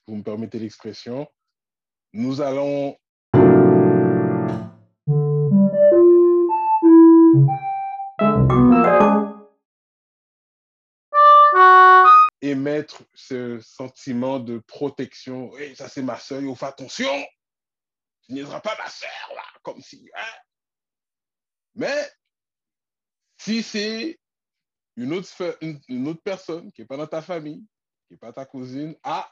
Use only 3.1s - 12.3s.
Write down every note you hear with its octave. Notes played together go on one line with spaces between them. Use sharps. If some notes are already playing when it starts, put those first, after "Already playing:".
A2 C3 F3 F#3 A#3 D4
D3
G3
D5
F4
A5
E4
C#3
G5
D3 G#3 E5
C2 F2
B3 F#4 G5 D6
F3 A#3 E6
F#4 G#4 C5 D5 F#5 D#6
G#3 C#4 G#4 A5 D6
D5
F#4
D#6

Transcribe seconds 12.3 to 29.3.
émettre ce sentiment de protection. Ça c'est ma sœur, il faut attention, tu n'aideras pas ma sœur, là, comme si. Hein? Mais si c'est une autre, une, autre personne qui n'est pas dans ta famille, qui n'est pas ta cousine, ah,